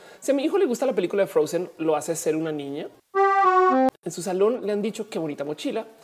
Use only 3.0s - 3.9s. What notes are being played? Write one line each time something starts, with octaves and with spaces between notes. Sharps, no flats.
G4
F#4
C4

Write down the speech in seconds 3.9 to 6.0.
En su salón le han dicho qué bonita mochila,